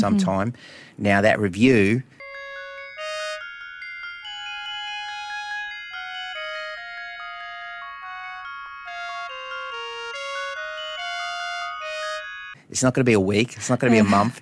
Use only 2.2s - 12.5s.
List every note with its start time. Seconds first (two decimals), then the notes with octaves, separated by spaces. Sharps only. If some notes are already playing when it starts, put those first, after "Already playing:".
Already playing: C#5 C7
2.34 G#6
2.56 F#6
2.78 C#7
2.98 D#5 F7
3.20 F#6
3.41 F6
3.61 F6
3.82 C7
4.03 F6
4.25 G#5 F#7
4.46 D#7
4.66 G#5 F#7
4.88 D#7
5.08 G#6
5.30 G#6
5.51 G#6
5.71 C7
5.93 F#5 F6
6.14 F#7
6.35 D#5 C#7
6.55 A#6
6.77 F5 G#6
6.97 G#6
7.19 F5 D#6
7.40 G#6
7.62 G#6
7.82 C#6
8.03 F#5 C#6
8.24 C#7
8.45 F6
8.66 C#6
8.87 F5 G#6
9.09 C#6
9.29 C5 F7
9.51 F6
9.72 A#4 F7
9.93 F7
10.14 C#5 C7
10.35 F#6
10.56 D#5 F#6
10.77 F#7
10.97 F5 C#7
11.20 D#6
11.40 F#6
11.62 D#6
11.82 D#5 D#7
12.03 G#6
12.24 G#6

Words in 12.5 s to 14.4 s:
It's not going to be a week. It's not going to be a month.